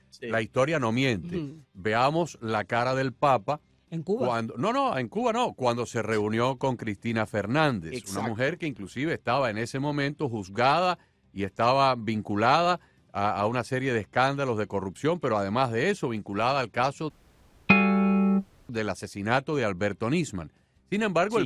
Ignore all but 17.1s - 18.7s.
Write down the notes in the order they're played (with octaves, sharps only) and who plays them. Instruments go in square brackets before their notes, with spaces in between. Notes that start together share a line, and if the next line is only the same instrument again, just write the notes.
[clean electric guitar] G3 F#4 A4 F5 G#5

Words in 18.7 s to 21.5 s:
del asesinato de Alberto Nisman. Sin embargo, Sí.